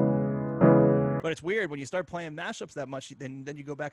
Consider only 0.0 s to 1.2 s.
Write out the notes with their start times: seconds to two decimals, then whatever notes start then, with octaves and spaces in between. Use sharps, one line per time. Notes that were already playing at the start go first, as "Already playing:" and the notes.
Already playing: C#3 E3 G#3 B3
0.61 C#3 E3 G#3 B3